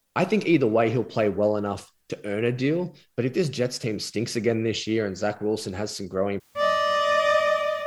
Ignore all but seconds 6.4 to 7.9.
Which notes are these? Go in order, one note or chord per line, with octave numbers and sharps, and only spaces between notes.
D5 D#5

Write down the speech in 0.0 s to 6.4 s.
I think either way, he'll play well enough to earn a deal. But if this Jets team stinks again this year and Zach Wilson has some growing